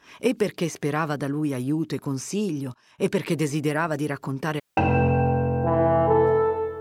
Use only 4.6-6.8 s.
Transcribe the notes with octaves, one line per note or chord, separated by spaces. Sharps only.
F1 G5 E7
E3
A4